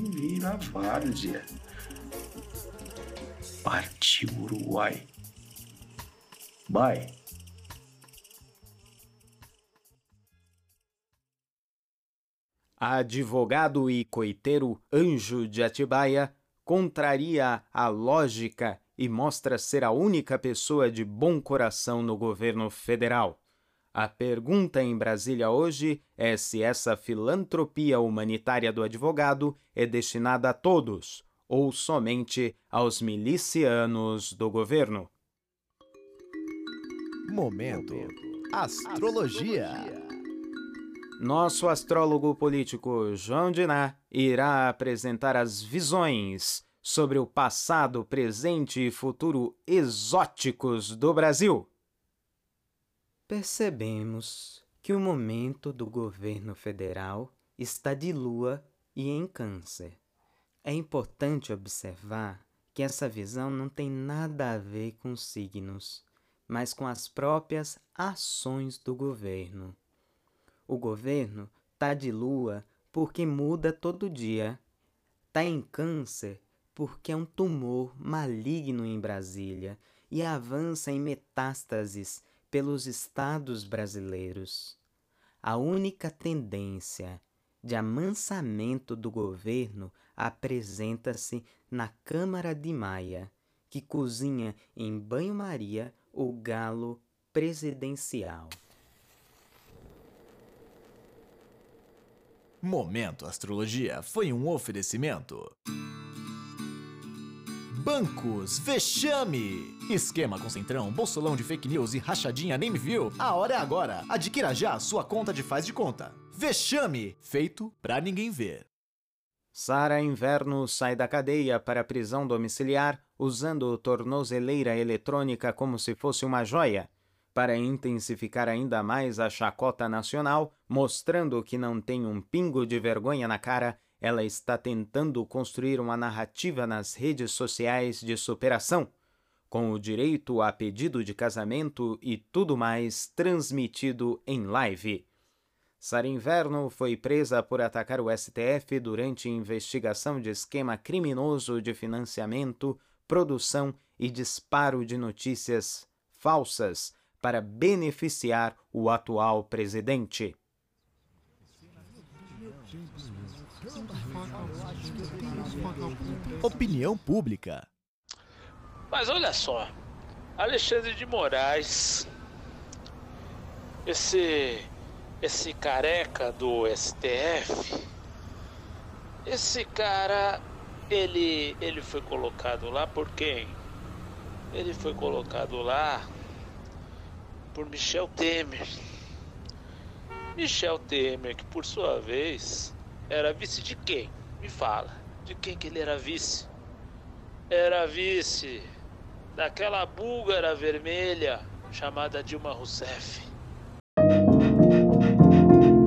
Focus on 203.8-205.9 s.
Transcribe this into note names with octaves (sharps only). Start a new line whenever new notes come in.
G1 G2 D#3 D#5
D2 C3 D#3
A#1 A#2 F3 D#5
C2 A#2 F3
F1 F2 D3 F3 F4
D2 C3 D#3 F4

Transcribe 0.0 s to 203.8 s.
vira várzea. Partiu Uruguai. Bye. Advogado e coiteiro Anjo de Atibaia contraria a lógica e mostra ser a única pessoa de bom coração no governo federal. A pergunta em Brasília hoje é se essa filantropia humanitária do advogado é destinada a todos ou somente aos milicianos do governo. Momento Astrologia. Nosso astrólogo político João Diná irá apresentar as visões sobre o passado, presente e futuro exóticos do Brasil. Percebemos que o momento do governo federal está de lua e em câncer. É importante observar que essa visão não tem nada a ver com signos, mas com as próprias ações do governo. O governo tá de lua porque muda todo dia. Tá em câncer porque é um tumor maligno em Brasília e avança em metástases pelos estados brasileiros. A única tendência de amansamento do governo apresenta-se na Câmara de Maia, que cozinha em banho-maria o galo presidencial. Momento Astrologia foi um oferecimento. Bancos, vexame! Esquema com centrão, bolsolão de fake news e rachadinha nem me viu? A hora é agora! Adquira já a sua conta de faz de conta. Vexame! Feito pra ninguém ver. Sara Inverno sai da cadeia para prisão domiciliar usando tornozeleira eletrônica como se fosse uma joia, para intensificar ainda mais a chacota nacional, mostrando que não tem um pingo de vergonha na cara ela está tentando construir uma narrativa nas redes sociais de superação, com o direito a pedido de casamento e tudo mais transmitido em live. Sara Inverno foi presa por atacar o STF durante investigação de esquema criminoso de financiamento, produção e disparo de notícias falsas para beneficiar o atual presidente. Opinião pública. Mas olha só, Alexandre de Moraes, esse esse careca do STF, esse cara, ele ele foi colocado lá por quem? Ele foi colocado lá por Michel Temer. Michel Temer, que por sua vez era vice de quem? Me fala. De quem que ele era vice? Era vice daquela búlgara vermelha chamada Dilma Rousseff.